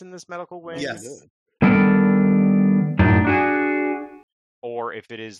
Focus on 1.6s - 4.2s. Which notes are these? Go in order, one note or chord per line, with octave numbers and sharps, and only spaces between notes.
D#3 G3 B3 D4 A4 A#4
F#2 A2 D4 D#4
D4 F#4 G#4